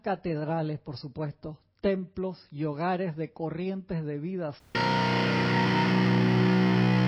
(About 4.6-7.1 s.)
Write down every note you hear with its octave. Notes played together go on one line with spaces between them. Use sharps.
B1 A#4